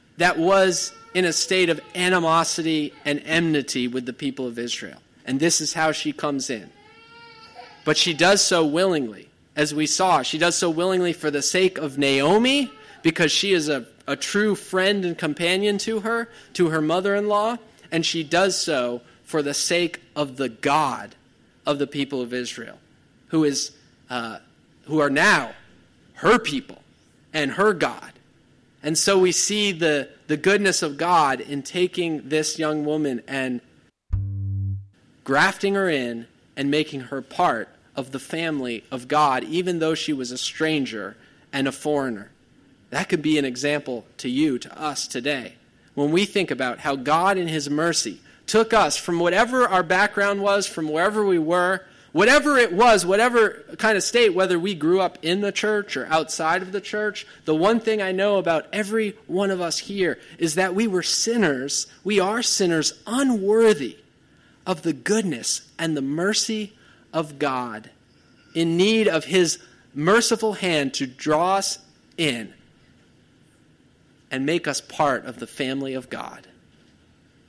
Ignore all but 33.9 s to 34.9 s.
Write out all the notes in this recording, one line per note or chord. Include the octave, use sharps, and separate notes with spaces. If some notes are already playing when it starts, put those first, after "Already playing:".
G2